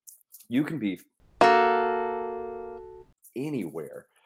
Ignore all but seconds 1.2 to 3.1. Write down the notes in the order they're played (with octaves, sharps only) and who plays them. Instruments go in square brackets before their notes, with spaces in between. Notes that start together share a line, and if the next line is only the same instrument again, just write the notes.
[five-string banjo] A#3 [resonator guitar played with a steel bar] F#4 A4